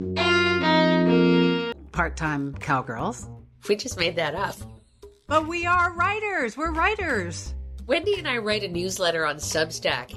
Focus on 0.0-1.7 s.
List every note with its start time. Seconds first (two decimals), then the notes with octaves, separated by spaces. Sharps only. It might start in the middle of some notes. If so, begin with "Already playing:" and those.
Already playing: F#2
0.16 F4
0.61 F2 D#4
1.05 A#3